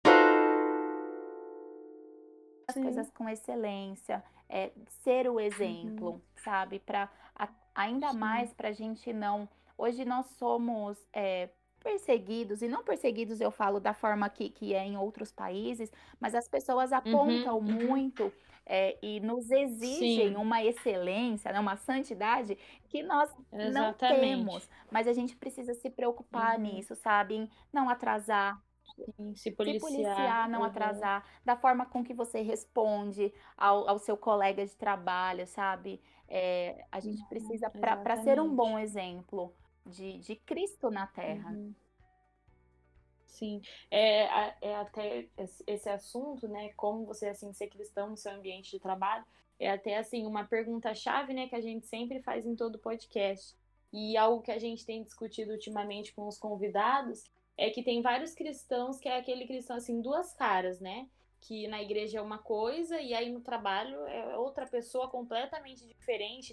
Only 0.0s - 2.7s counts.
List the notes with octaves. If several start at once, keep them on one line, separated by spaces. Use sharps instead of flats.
D#4 F4 F#4 A4 B4 C5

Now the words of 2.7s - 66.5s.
as coisas com excelência, é, ser o exemplo, uhum. sabe? Para ainda sim. mais para a gente não. Hoje nós somos é, perseguidos, e não perseguidos eu falo da forma que, que é em outros países, mas as pessoas uhum, apontam uhum, muito é, e nos exigem Sim. uma excelência, né, uma santidade que nós Exatamente. não temos. Mas a gente precisa se preocupar uhum. nisso, sabe? Em não atrasar, Sim, se, policiar, se policiar, não uhum. atrasar, da forma com que você responde ao, ao seu colega de trabalho, sabe? É, a gente uhum, precisa, para ser um bom exemplo de, de Cristo na Terra. Uhum. Sim, é, é até esse assunto, né? Como você assim ser cristão no seu ambiente de trabalho, é até assim uma pergunta chave, né? Que a gente sempre faz em todo podcast e algo que a gente tem discutido ultimamente com os convidados é que tem vários cristãos que é aquele cristão assim duas caras, né? Que na igreja é uma coisa e aí no trabalho é outra pessoa completamente diferente,